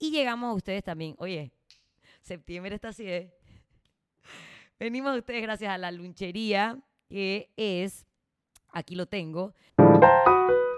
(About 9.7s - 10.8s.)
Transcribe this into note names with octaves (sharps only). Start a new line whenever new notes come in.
A2 D3 E3 F3 G3 G#3
C5 F5 G5 A5 A#5
F#4 B5 D#6
B4